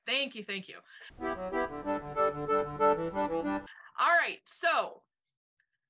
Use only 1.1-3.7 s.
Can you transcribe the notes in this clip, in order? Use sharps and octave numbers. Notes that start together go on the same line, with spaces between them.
B3 E4 G4
F#3
B3 E4 G4
D3
G3 D4 A4
D3
G3 D4 A4
D3
G3 D4 A4
D3
G3 D4 A4
E3
G3 D4
E3
G3 D4